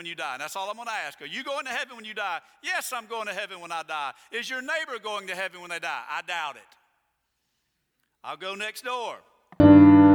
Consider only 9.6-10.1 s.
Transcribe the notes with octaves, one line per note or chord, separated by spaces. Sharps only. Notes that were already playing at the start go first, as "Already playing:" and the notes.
Already playing: G2 D#3 D4